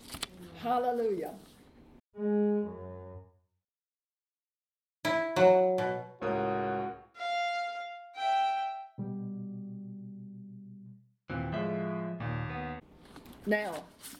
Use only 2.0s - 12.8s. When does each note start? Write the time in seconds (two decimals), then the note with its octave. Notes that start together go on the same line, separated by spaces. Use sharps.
2.16 G#3
2.64 F#2
5.05 E4
5.36 F#3
5.78 B2
6.21 C#2 A2 F#4 A#4 C#5 D#6
7.16 F5
8.16 E5 G5
8.98 B2 G3
11.30 D#2 A#2 E3 C4
11.53 A2 F3 G#3 E5
12.20 D#2 A#2
12.50 B3